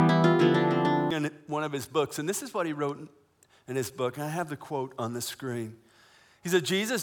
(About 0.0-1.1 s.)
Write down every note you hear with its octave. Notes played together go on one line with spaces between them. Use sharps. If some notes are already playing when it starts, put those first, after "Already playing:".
Already playing: E3 G3 B3 G4
E4
F4
D3 F3 B3 E4
D4
C4
D4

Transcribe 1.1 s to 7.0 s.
in one of his books, and this is what he wrote in his book. I have the quote on the screen. He said, Jesus